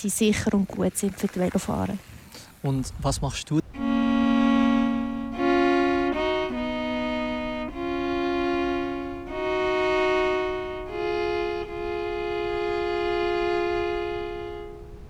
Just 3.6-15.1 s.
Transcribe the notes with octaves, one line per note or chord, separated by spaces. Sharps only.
A#3 C#4
C#4 F4
D#4 F#4
B3 D#4
C#4 F4
D#4 F#4
F4 G#4
F4 G#4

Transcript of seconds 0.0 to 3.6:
sie sicher und gut sind für die Velofahrer. Und was machst du